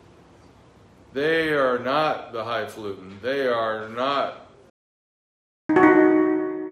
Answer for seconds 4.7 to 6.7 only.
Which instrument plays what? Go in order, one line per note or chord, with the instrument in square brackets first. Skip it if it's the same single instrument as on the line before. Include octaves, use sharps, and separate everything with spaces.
[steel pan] D#4
F#4
D#4